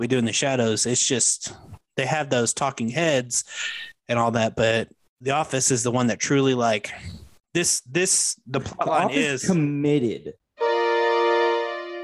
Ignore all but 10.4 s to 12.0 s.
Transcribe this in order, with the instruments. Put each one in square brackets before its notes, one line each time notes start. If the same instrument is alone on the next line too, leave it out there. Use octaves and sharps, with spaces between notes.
[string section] F4 D5 D#5 [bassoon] A#4